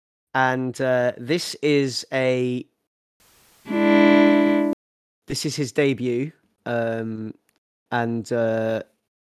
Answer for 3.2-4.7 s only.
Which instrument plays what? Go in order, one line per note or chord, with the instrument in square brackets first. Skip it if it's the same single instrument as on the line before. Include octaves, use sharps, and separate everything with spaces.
[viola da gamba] G#3 D4 E4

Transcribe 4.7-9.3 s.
this is his debut, um, and uh,